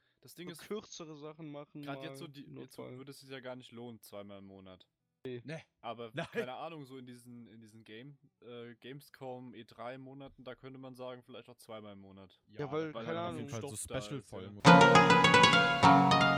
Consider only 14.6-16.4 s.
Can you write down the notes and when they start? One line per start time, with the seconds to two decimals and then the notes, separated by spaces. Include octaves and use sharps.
14.65 C#3 F3 A#3 B4
14.81 A#4
14.95 G#4
15.10 B4
15.24 C#5
15.34 B4
15.43 C#5
15.53 F5
15.83 C#3 F#3 A#3
16.11 D#5
16.21 F5